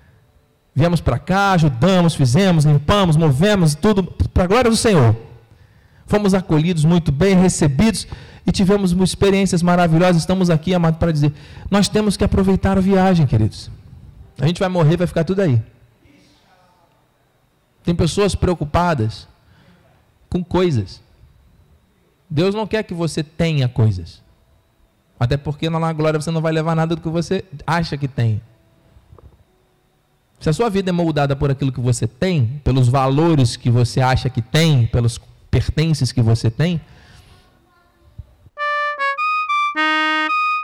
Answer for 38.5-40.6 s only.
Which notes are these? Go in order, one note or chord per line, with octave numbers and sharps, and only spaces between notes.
D5
C#5
D#6
D6
D#4
D#6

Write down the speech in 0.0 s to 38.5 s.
Viemos para cá, ajudamos, fizemos, limpamos, movemos, tudo para a glória do Senhor. Fomos acolhidos muito bem, recebidos e tivemos experiências maravilhosas. Estamos aqui, amado, para dizer: nós temos que aproveitar a viagem, queridos. A gente vai morrer, vai ficar tudo aí. Tem pessoas preocupadas com coisas. Deus não quer que você tenha coisas. Até porque na glória você não vai levar nada do que você acha que tem. Se a sua vida é moldada por aquilo que você tem, pelos valores que você acha que tem, pelos pertences que você tem.